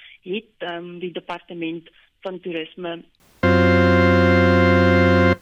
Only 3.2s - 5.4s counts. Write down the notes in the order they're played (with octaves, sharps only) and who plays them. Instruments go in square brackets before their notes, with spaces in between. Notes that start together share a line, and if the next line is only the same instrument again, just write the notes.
[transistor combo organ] F#2 C4 F4 C5